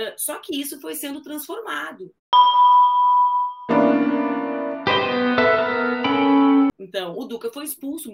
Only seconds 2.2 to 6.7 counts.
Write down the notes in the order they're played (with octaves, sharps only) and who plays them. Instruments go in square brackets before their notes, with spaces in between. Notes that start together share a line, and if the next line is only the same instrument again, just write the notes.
[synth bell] B5
[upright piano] E3 A#3 B3 C#4 D4
[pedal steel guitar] G4 B4 C5 D#5 G5
B3
A4 B4 E5
B3 A#4
C#4 A4 G5 B5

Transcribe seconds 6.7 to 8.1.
Então, o Duca foi expulso.